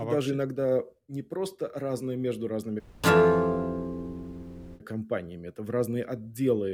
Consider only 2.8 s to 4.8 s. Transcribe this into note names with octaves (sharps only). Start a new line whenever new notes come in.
F2 E3 F4 G4 E5